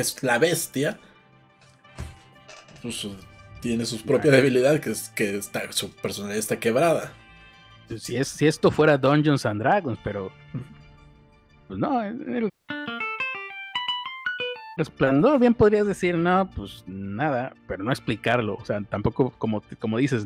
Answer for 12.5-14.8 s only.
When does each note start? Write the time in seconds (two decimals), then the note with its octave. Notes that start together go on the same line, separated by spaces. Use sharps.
12.70 D4
12.88 A#3
13.00 A4
13.20 C5
13.35 G4
13.50 G5
13.75 B5
13.88 B5
14.06 C6
14.26 F#6
14.40 B4
14.56 A5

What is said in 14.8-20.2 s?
resplandor bien podrías decir, no, pues nada, pero no explicarlo, o sea, tampoco como, como dices,